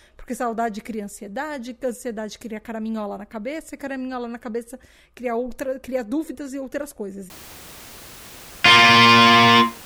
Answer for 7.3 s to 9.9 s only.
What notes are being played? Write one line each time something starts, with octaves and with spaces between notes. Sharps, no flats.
A#3 F4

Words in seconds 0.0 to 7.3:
Porque saudade cria ansiedade, ansiedade cria caraminhola na cabeça, e caraminhola na cabeça cria, outra, cria dúvidas e outras coisas.